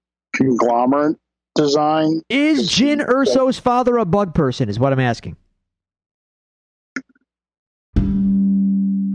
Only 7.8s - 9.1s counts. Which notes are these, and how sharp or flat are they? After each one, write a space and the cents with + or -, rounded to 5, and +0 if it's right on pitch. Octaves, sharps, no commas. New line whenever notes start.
G3 +0 C#4 +0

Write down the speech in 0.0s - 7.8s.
conglomerate design. Is Jyn Erso's father a bug person? Is what I'm asking.